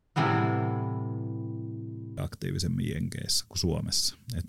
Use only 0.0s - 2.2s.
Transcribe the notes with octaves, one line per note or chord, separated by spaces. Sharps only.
A2 C3 E3 G3 B3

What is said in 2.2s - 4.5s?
aktiivisemmin Jenkeissä kuin Suomessa. Et